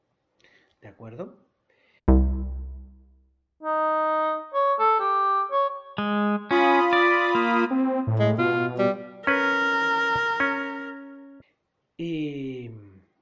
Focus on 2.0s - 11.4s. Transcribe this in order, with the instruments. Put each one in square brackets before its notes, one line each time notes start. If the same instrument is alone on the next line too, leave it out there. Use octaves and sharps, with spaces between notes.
[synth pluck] C2
[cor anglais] D#4
C#5
A4
G4
C#5
[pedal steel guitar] G#3
[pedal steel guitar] C#4 [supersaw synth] F4 B5 D#6
[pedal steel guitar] D5
A#3
[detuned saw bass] C4
A2
[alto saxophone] G#3
[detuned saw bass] B2 [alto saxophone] F4
[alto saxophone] G3
[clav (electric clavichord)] C#4 B4 [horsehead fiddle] A#4
[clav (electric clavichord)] C#4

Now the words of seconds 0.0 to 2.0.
¿De acuerdo?